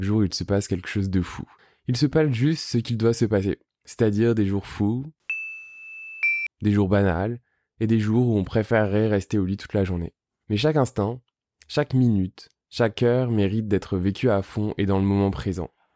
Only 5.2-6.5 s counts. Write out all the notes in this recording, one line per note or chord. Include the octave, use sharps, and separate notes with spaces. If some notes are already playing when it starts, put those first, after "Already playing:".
E7
D7